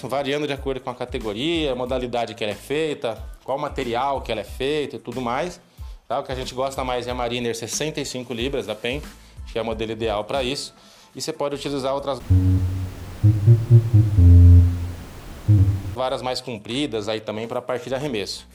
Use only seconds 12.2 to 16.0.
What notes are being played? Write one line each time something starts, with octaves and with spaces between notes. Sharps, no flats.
F#2
G#2
A#2
A#2
G#2
F2
G#2
F#2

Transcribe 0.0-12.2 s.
variando de acordo com a categoria, a modalidade que ela é feita, qual material que ela é feita e tudo mais. Tá? O que a gente gosta mais é a Mariner 65 libras da PEN, que é o modelo ideal para isso. E você pode utilizar outras